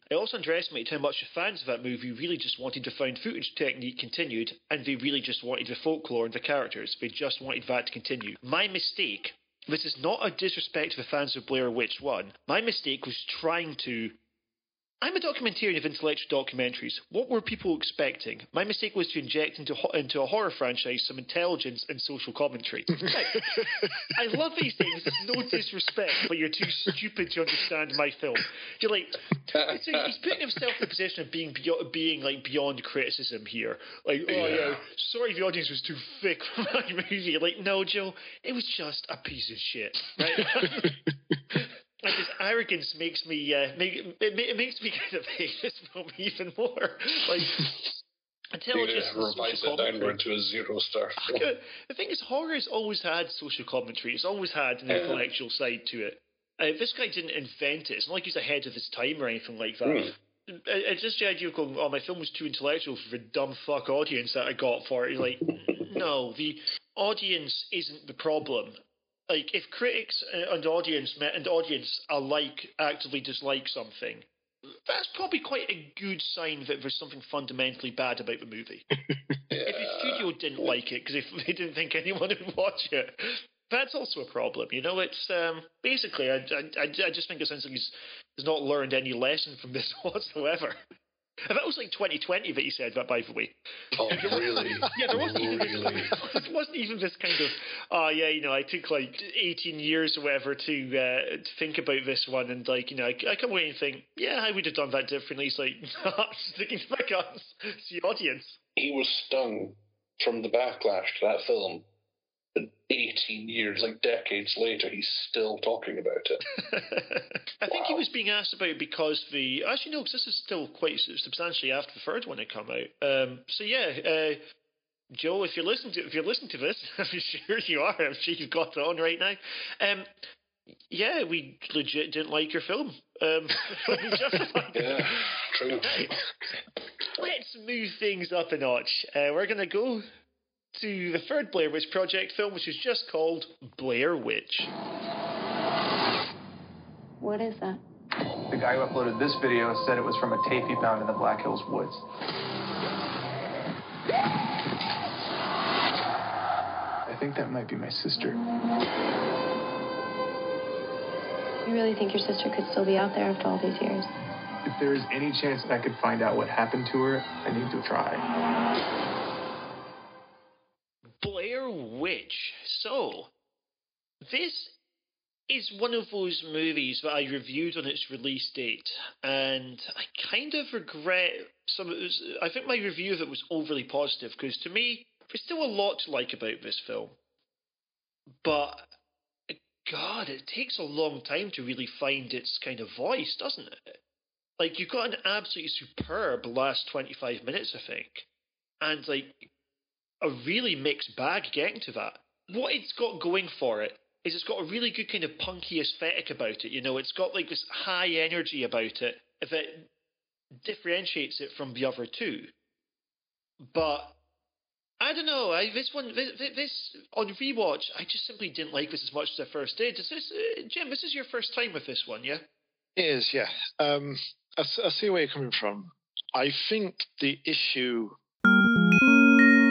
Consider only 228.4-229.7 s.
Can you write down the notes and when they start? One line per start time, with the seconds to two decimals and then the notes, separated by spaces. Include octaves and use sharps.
228.44 G3 A#3 F6
228.64 A#3
228.76 F3 G#3
228.92 D#7
229.02 C4
229.07 A#3 C#4
229.39 A#6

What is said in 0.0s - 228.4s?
I also underestimated how much the fans of that movie really just wanted the found footage technique continued, and they really just wanted the folklore and the characters. They just wanted that to continue. My mistake this is not a disrespect to the fans of Blair Witch 1. My mistake was trying to I'm a documentarian of intellectual documentaries. What were people expecting? My mistake was to inject into into a horror franchise some intelligence and social commentary. I love these things. No disrespect, but you're too stupid to understand my film. You're like, so he's putting himself in the position of being beyond, being like beyond criticism here. Like, oh yeah. yeah, sorry, the audience was too thick for my movie. Like, no, Joe, it was just a piece of shit. Right? like his arrogance makes me uh, make, it, it makes me kind of hate this film even more. Like intelligence yeah, revise it downward to a zero star. The thing is, horror has always had social commentary. It's always had an intellectual side to it. Uh, this guy didn't invent it. It's not like he's ahead of his time or anything like that. Mm. It's just the idea of going, oh, my film was too intellectual for the dumb fuck audience that I got for it. Like, no, the audience isn't the problem like if critics and audience and audience alike actively dislike something, that's probably quite a good sign that there's something fundamentally bad about the movie. yeah. If the studio didn't like it because if they didn't think anyone would watch it, that's also a problem. You know, it's um, basically I, I, I just think essentially he's, he's not learned any lesson from this whatsoever. That was like 2020 that you said that, by the way. Oh, really? yeah, there wasn't, even this, there wasn't even this kind of, oh, yeah, you know, I took like 18 years or whatever to, uh, to think about this one. And, like, you know, I, I come away and think, yeah, I would have done that differently. It's like, I'm sticking to my guns. It's the audience. He was stung from the backlash to that film 18 years, like decades later, he's still talking about it. I wow. think he was being asked about it because the. Actually, no, because this is still quite substantially after the third one had come out. Um, so, yeah. Uh, Joe, if you're listening to if you're listening to this, I'm sure you are. I'm sure you've got it on right now. Um, yeah, we legit didn't like your film. Um, yeah, true. Let's move things up a notch. Uh, we're going to go to the third Blair Witch Project film, which is just called Blair Witch. What is that? The guy who uploaded this video said it was from a tape he found in the Black Hills woods. I think that might be my sister. You really think your sister could still be out there after all these years? If there is any chance that I could find out what happened to her, I need to try. Blair Witch. So, this is one of those movies that I reviewed on its release date, and I kind of regret some of it. I think my review of it was overly positive because to me, there's still a lot to like about this film. But, God, it takes a long time to really find its kind of voice, doesn't it? Like, you've got an absolutely superb last 25 minutes, I think. And, like, a really mixed bag getting to that. What it's got going for it is it's got a really good kind of punky aesthetic about it. You know, it's got like this high energy about it that differentiates it from the other two. But I don't know. I this one this, this on rewatch, I just simply didn't like this as much as I first did. Is this uh, Jim? This is your first time with this one, yeah? It is, yeah. Um, I, I see where you're coming from. I think the issue